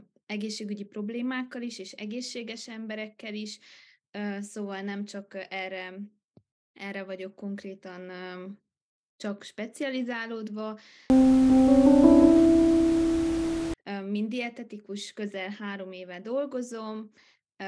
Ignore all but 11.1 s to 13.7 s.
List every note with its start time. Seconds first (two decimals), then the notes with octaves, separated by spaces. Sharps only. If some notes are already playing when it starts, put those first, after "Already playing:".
Already playing: C4
11.50 C4
11.67 C#4
11.86 D4
12.03 E4
12.22 E4